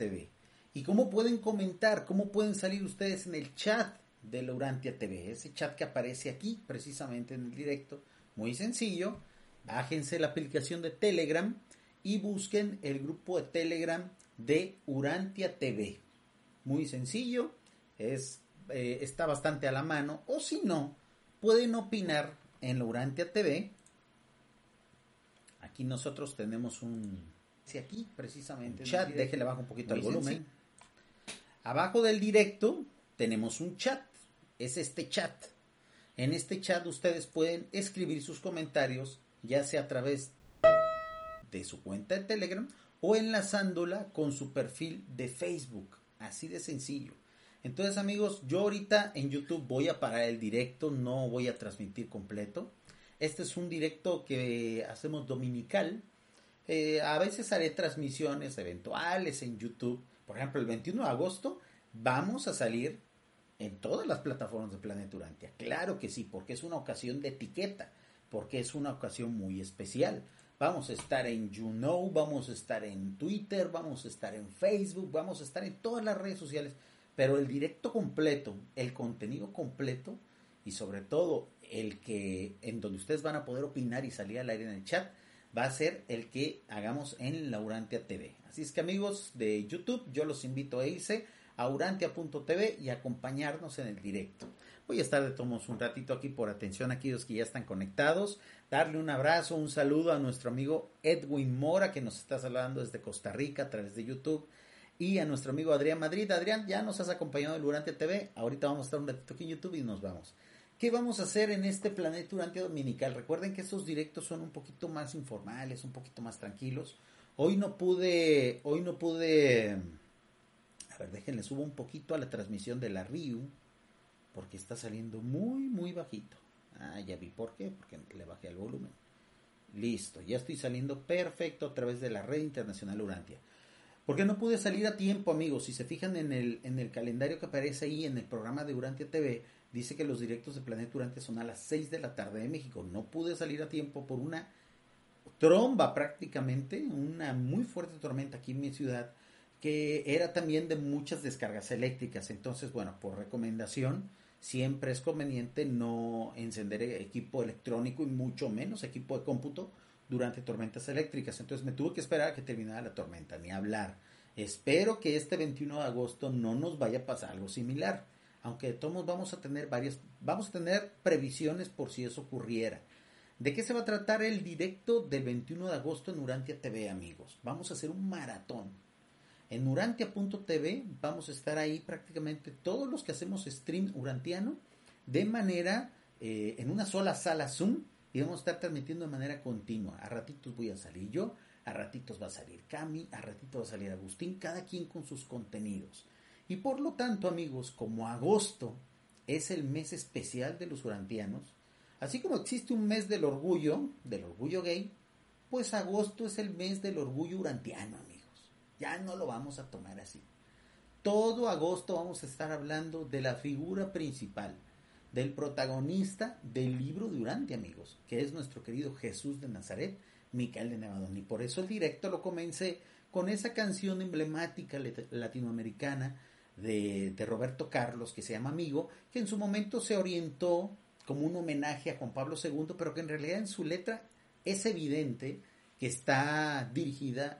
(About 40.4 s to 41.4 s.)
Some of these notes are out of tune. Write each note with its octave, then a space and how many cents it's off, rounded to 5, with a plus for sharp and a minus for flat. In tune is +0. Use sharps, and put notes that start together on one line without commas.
E5 -45